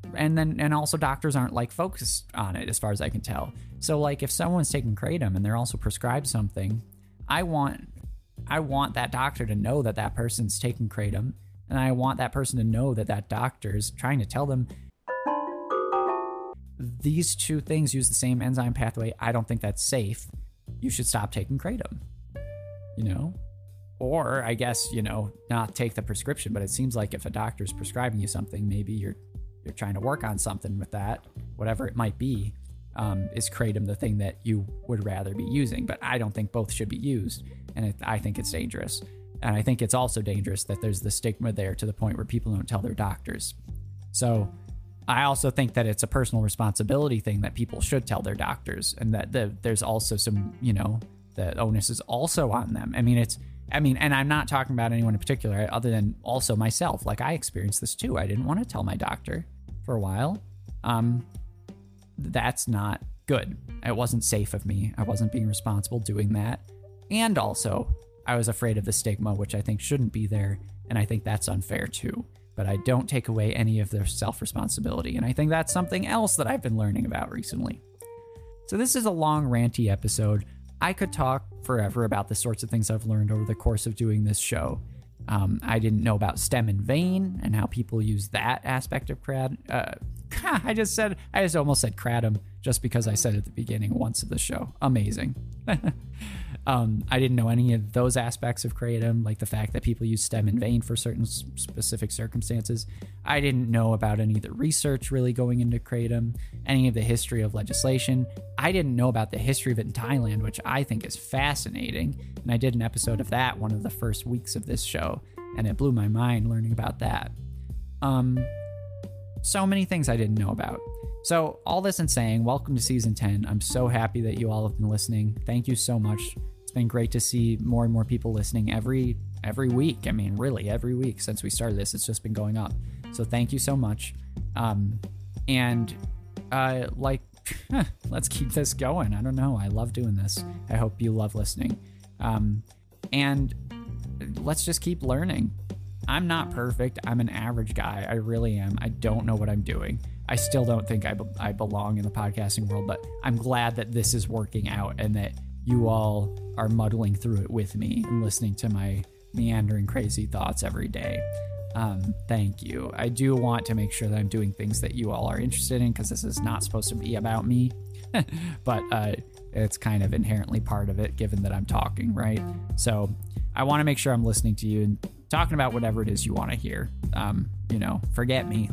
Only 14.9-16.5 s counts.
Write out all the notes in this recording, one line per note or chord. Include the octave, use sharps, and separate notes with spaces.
C5 D#5 B5
D4 D#4 D5 A5 B5 C6
F4 D5
F#4 G#4 A#4 C5 D6 D#6
F#4 C5 G5 A#5 D6 D#6
F4 G4 E5 A5